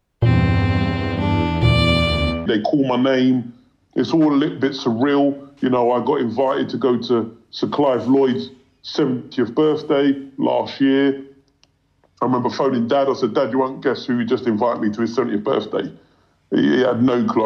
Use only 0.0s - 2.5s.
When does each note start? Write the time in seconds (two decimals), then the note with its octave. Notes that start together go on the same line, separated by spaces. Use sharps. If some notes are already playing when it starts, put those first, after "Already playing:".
0.22 E2 G2 A#2 C4
1.19 D4
1.62 D2 A#2 D5